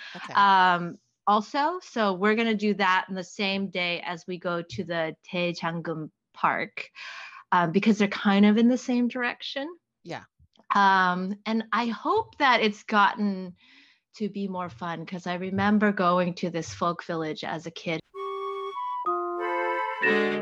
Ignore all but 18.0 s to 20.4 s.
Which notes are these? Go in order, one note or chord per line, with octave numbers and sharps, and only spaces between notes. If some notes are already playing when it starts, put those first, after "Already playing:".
G4 C#6
B5
F4 D#6
A4 C5 B5
D3 G#3 F#4 A6 A#6 E7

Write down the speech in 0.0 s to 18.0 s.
Okay. um also. So we're going to do that on the same day as we go to the Daejanggeum Park um, because they're kind of in the same direction. Yeah. um and i hope that it's gotten to be more fun because i remember going to this folk village as a kid